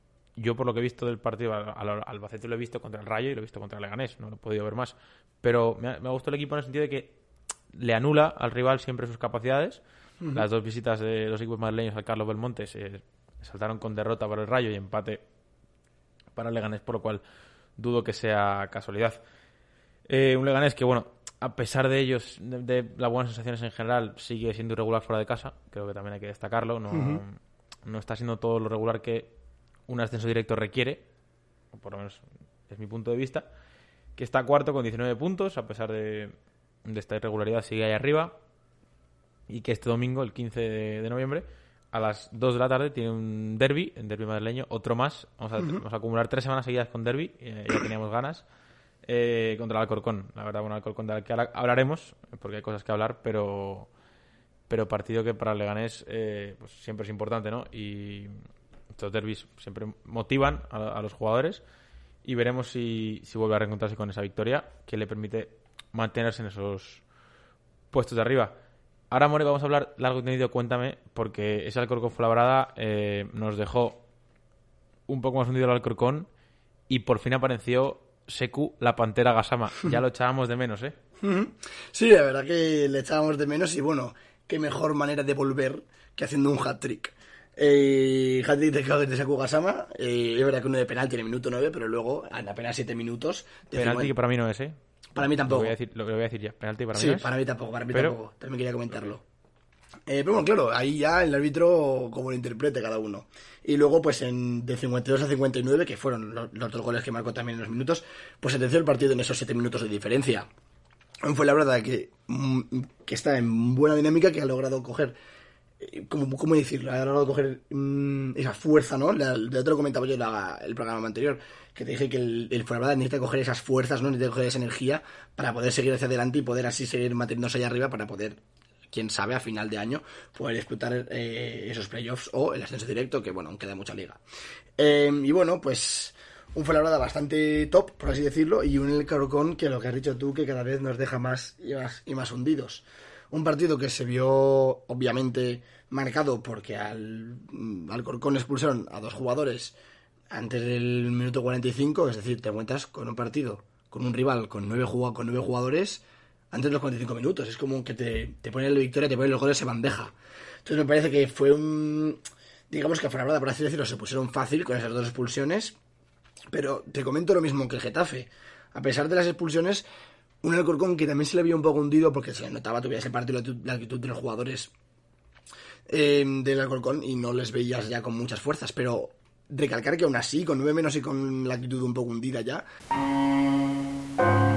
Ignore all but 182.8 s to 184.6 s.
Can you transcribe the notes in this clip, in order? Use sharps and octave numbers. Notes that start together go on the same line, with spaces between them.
C#3 A#5
G#2 C#3 F4 C5 F#5